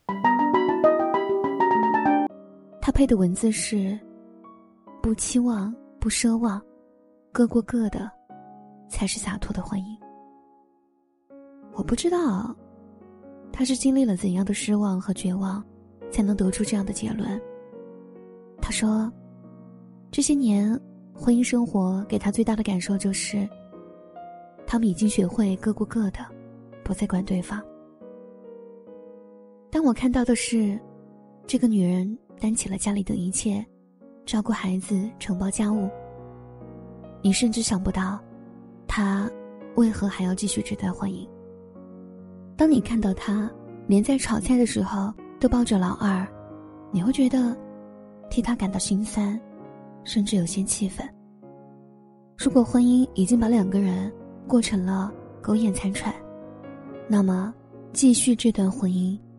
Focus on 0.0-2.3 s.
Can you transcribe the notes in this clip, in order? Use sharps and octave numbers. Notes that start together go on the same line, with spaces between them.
G3 B5
B3 A#5
D4 A#5
F#4 B5
E4 A5
E4 D#5
E4 G5
G4 B5
G4
C#4 B5
F#4 A#5
A#5
A3
A#5
D4 A5
D4 G5